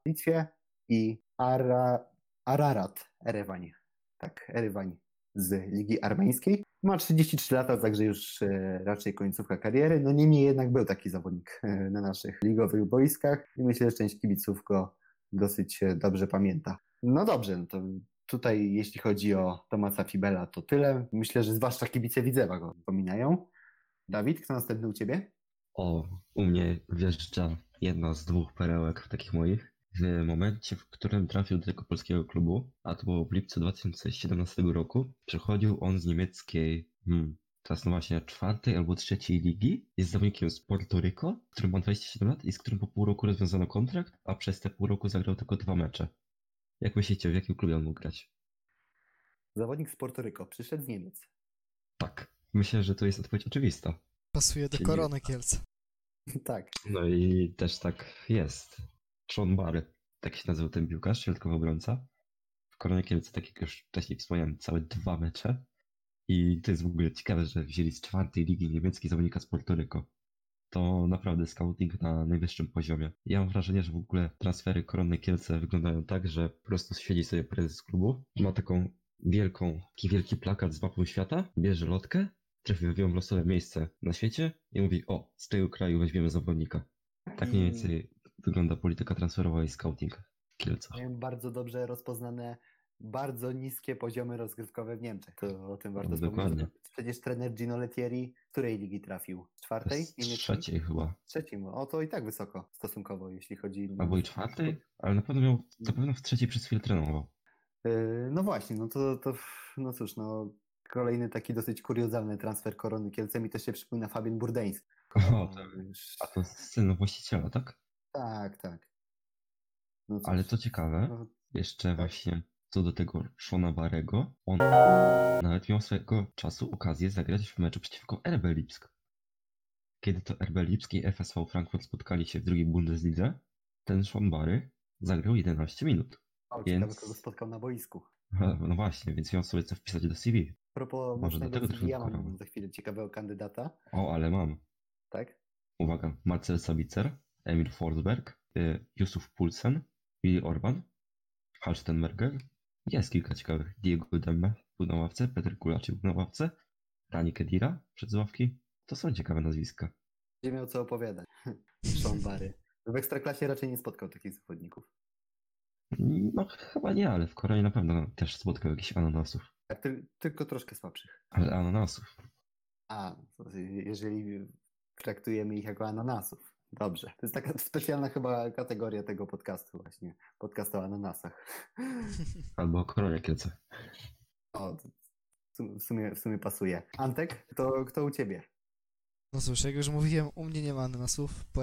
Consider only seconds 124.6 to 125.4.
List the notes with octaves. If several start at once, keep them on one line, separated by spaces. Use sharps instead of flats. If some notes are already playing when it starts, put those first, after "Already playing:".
Already playing: C3 A#4 C#5
D#5 F#5
F#3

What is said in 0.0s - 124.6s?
w Litwie i Ara, Ararat Erewań. Tak, Erewań z ligi armeńskiej. Ma 33 lata, także już e, raczej końcówka kariery. No niemniej jednak był taki zawodnik e, na naszych ligowych boiskach i myślę, że część kibiców go dosyć e, dobrze pamięta. No dobrze, no to Tutaj, jeśli chodzi o Tomasa Fibela, to tyle. Myślę, że zwłaszcza kibice Widzewa go wspominają. Dawid, kto następny u ciebie? O, u mnie wjeżdża jedna z dwóch perełek takich moich. W momencie, w którym trafił do tego polskiego klubu, a to było w lipcu 2017 roku, przychodził on z niemieckiej, hmm, teraz no właśnie czwartej albo trzeciej ligi. Jest zawodnikiem z Porto Rico, który ma 27 lat i z którym po pół roku rozwiązano kontrakt, a przez te pół roku zagrał tylko dwa mecze. Jak myślicie, w jakim klubie on mógł grać? Zawodnik z Portoryko, przyszedł z Niemiec. Tak, myślę, że to jest odpowiedź oczywista. Pasuje do Czyli- korony Kielce. tak. No i też tak jest. Sean Barry, tak się nazywał ten piłkarz, środkowy obrońca. W Koronie Kielce, tak jak już wcześniej wspomniałem, całe dwa mecze. I to jest w ogóle ciekawe, że wzięli z czwartej ligi niemieckiej zawodnika z Porto Rico. To naprawdę scouting na najwyższym poziomie. Ja mam wrażenie, że w ogóle transfery Korony Kielce wyglądają tak, że po prostu siedzi sobie prezes klubu, ma taką wielką, taki wielki plakat z mapą świata, bierze lotkę, trafi ją w losowe miejsce na świecie i mówi, o, z tego kraju weźmiemy zawodnika. Tak mniej więcej wygląda polityka transferowa i scouting w Kielcach. Mają bardzo dobrze rozpoznane bardzo niskie poziomy rozgrywkowe w Niemczech. To o tym warto No, wspomnieć. dokładnie. Przecież trener Gino Lettieri z której ligi trafił? Czwartej? Trzeciej chyba. Trzeciej. O, to i tak wysoko stosunkowo, jeśli chodzi... Albo i czwartej, ale na pewno miał, na pewno w trzeciej przez chwilę trenował. Yy, No właśnie, no to, to no cóż, no kolejny taki dosyć kuriozalny transfer Korony Kielce mi też się przypomina Fabian Burdeński. O, to, już- a to syn właściciela, tak? Tak, tak. No Ale co ciekawe, no, jeszcze właśnie co do tego Shona Barego, on